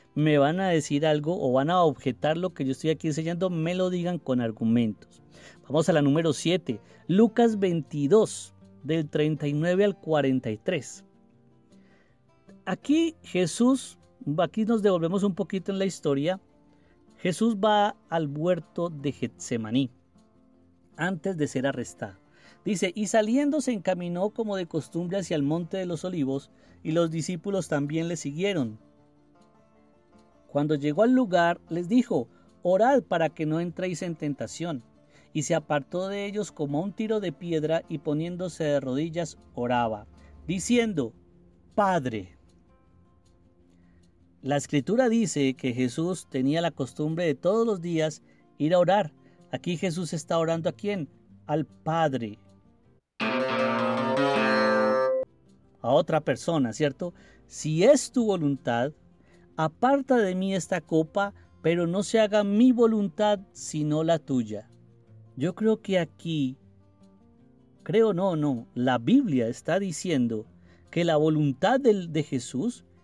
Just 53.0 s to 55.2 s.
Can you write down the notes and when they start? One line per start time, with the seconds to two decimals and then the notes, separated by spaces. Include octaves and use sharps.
53.21 A2 C3
53.31 B2
53.40 C3
53.50 A#2
53.59 C3
53.79 B2
53.97 C3
54.17 C#3
54.36 A2 C3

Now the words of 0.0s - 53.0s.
me van a decir algo o van a objetar lo que yo estoy aquí enseñando, me lo digan con argumentos. Vamos a la número 7, Lucas 22, del 39 al 43. Aquí Jesús, aquí nos devolvemos un poquito en la historia. Jesús va al huerto de Getsemaní antes de ser arrestado. Dice, y saliendo se encaminó como de costumbre hacia el monte de los olivos, y los discípulos también le siguieron. Cuando llegó al lugar, les dijo, orad para que no entréis en tentación. Y se apartó de ellos como un tiro de piedra y poniéndose de rodillas oraba, diciendo, Padre. La escritura dice que Jesús tenía la costumbre de todos los días ir a orar. Aquí Jesús está orando a quién? Al Padre